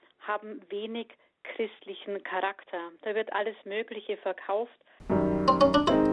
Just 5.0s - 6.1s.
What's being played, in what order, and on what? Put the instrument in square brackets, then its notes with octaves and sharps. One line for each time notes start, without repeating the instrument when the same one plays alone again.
[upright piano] F#2 D#3 G3
[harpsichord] C4
C#4
D4
[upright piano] D#3 G#3 C4 D#4 [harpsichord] E4